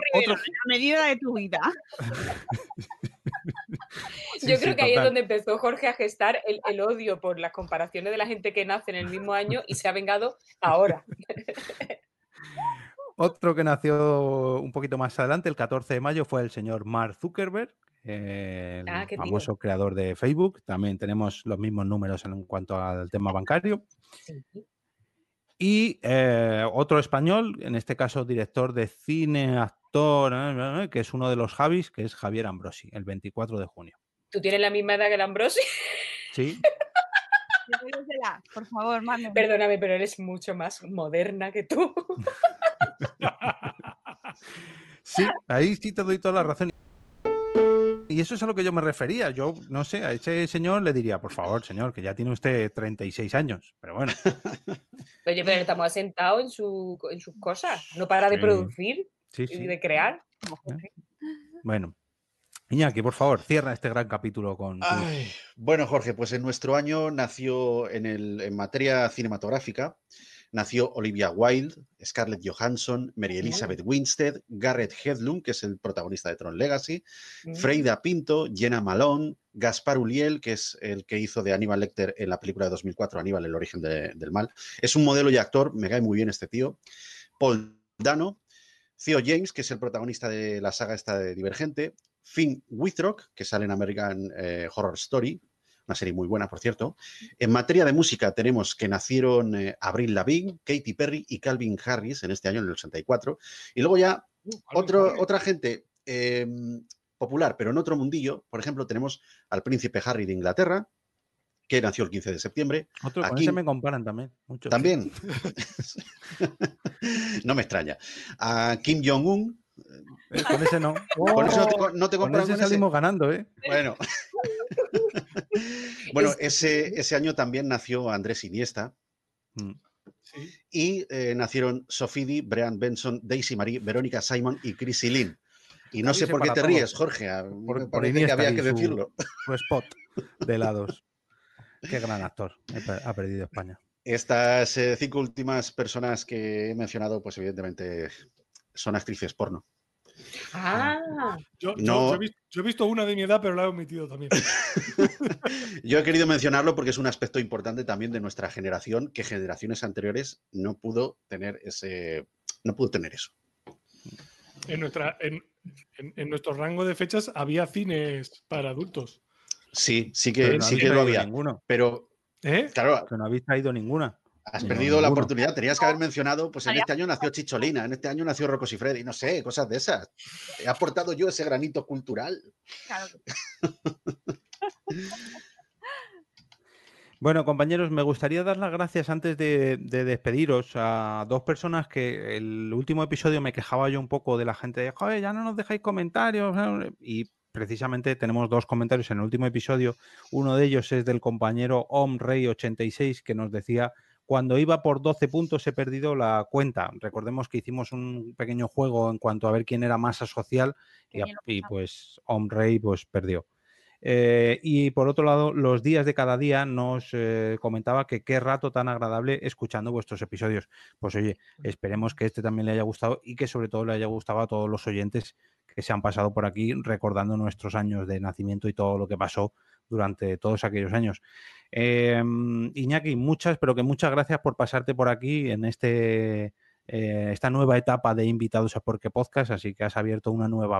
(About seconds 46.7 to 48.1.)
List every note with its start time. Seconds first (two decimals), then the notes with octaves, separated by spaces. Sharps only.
47.25 A4
47.55 A3 A4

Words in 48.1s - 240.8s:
Y eso es a lo que yo me refería. Yo, no sé, a ese señor le diría, por favor, señor, que ya tiene usted 36 años. Pero bueno. Oye, pero estamos asentados en, su, en sus cosas. No para de producir y de crear. Bueno. Iñaki, por favor, cierra este gran capítulo con. bueno, Jorge, pues en nuestro año nació en, el, en materia cinematográfica nació Olivia Wilde, Scarlett Johansson, Mary Elizabeth Winstead, Garrett Hedlund, que es el protagonista de Tron Legacy, Freida Pinto, Jenna Malone, Gaspar Uliel, que es el que hizo de Aníbal Lecter en la película de 2004, Aníbal, el origen del mal. Es un modelo y actor, me cae muy bien este tío. Paul Dano, Theo James, que es el protagonista de la saga esta de Divergente, Finn Withrock, que sale en American eh, Horror Story, una serie muy buena, por cierto. En materia de música tenemos que nacieron eh, Avril Lavigne, Katy Perry y Calvin Harris en este año, en el 84. Y luego ya uh, otro, otra gente em, popular, pero en otro mundillo, por ejemplo, tenemos al príncipe Harry de Inglaterra, que nació el 15 de septiembre. Otro, Aquí, se me comparan también. También. no me extraña. A Kim Jong-un, eh, con ese no. con eso no te, no salimos ganando, ¿eh? Bueno. bueno, ese, ese año también nació Andrés Iniesta. Mm. Y eh, nacieron Sofidi, Brian Benson, Daisy Marie, Verónica Simon y Chrissy Lynn. Y no sé por qué te ríes, Jorge. por, por que había que decirlo. Su spot de helados. Qué gran actor. Ha perdido España. Estas eh, cinco últimas personas que he mencionado, pues evidentemente son actrices porno. Ah. Yo, he visto, una de mi edad, pero la he omitido también. yo he querido mencionarlo porque es un aspecto importante también de nuestra generación, que generaciones anteriores no pudo tener ese, no pudo tener eso. En, nuestra, en, nuestro rango de fechas había cines para adultos. Sí, sí que, sí que lo había. Ninguno. Pero, ¿Eh? claro. Que no habéis traído ninguna. Has perdido la oportunidad. Tenías que haber mencionado, pues en este año nació Chicholina, en este año nació Rocco Freddy, no sé, cosas de esas. He aportado yo ese granito cultural. Bueno, compañeros, me gustaría dar las gracias antes de, despediros a dos personas que el último episodio me quejaba yo un poco de la gente de, joder, ya no nos dejáis comentarios. Y precisamente tenemos dos comentarios en el último episodio. Uno de ellos es del compañero OmRey86 que nos decía cuando iba por 12 puntos he perdido la cuenta. Recordemos que hicimos un pequeño juego en cuanto a ver quién era masa social y, pues Omrey pues perdió. Eh, y por otro lado, los días de cada día nos eh, comentaba que qué rato tan agradable escuchando vuestros episodios. Pues oye, esperemos que este también le haya gustado y que sobre todo le haya gustado a todos los oyentes que se han pasado por aquí recordando nuestros años de nacimiento y todo lo que pasó durante todos aquellos años. Eh, Iñaki, muchas, pero que muchas gracias por pasarte por aquí en este eh, esta nueva etapa de invitados a Porque Podcast, así que has abierto una nueva